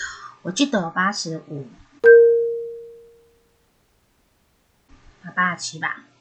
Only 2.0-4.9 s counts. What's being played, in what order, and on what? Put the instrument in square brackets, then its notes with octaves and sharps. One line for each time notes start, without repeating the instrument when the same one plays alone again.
[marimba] A#4 G6